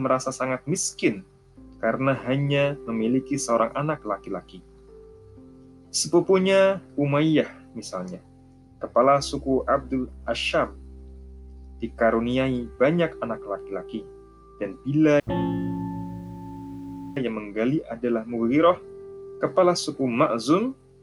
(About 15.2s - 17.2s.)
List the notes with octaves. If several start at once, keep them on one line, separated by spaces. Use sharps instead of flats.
A#1 A2 F3 C#4 A5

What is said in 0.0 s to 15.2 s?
merasa sangat miskin karena hanya memiliki seorang anak laki-laki. Sepupunya Umayyah misalnya, kepala suku Abdul Ashab, dikaruniai banyak anak laki-laki, dan bila